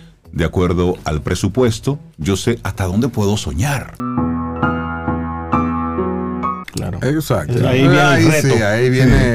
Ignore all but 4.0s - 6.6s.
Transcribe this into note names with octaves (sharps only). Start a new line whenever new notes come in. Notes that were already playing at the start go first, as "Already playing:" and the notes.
Already playing: B2 D6 E6
E2
E6
E2 D#6 F6
E2
E2 D6 E6
F#3
C#6 D#6